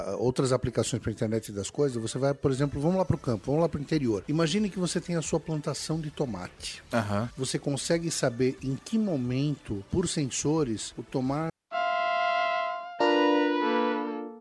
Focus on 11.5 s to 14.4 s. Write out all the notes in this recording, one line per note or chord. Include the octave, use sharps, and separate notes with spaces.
E5 F5 C6
D4 F4 A#4 B4 A#5
A#3 A4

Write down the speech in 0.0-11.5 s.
outras aplicações para a internet das coisas, você vai, por exemplo, vamos lá para o campo, vamos lá para o interior. Imagine que você tem a sua plantação de tomate. Aham. Você consegue saber em que momento, por sensores, o tomate